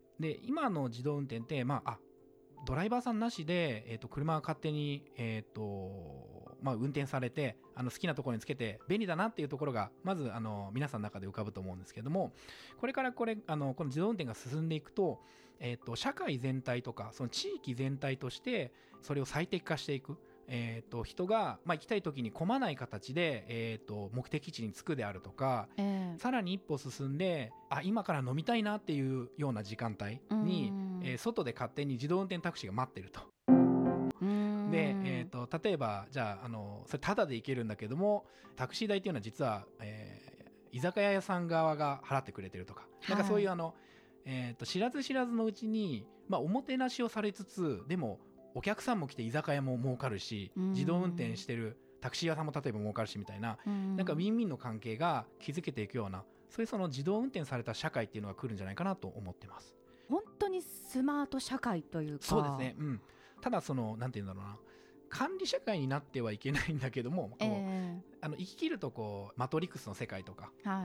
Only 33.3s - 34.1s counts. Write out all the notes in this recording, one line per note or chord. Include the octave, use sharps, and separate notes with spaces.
C2 C3 F3 C4 F4
C4 F4